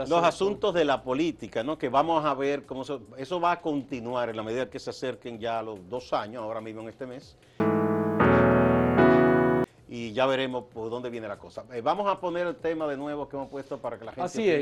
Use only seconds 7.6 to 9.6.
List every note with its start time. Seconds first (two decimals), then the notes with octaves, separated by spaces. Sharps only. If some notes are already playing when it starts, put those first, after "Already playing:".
Already playing: G#2 E3 A3
8.20 E2 B2 F#3 A3 C#4
8.97 C#3 E3 B3 F#4